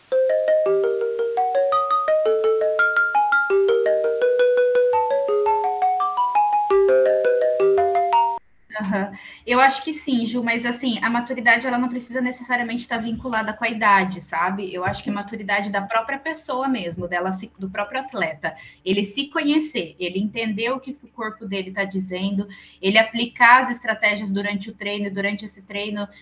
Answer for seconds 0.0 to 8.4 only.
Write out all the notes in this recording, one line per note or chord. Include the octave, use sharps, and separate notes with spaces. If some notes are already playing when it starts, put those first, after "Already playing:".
C5
D#5
D#5
G4
A#4
A#4
A#4
F#5
C#5
D#6
D#6
D#5
A4
A4
D#5
F6
F6
G#5
F6
G4
A#4
D#5
A#4
B4
B4
B4
B4
A5
C#5
G#4
A5
F#5
F#5
D6
B5
G#5
G#5
G4
C5
D#5
B4
D#5
G4
F5
F5
A#5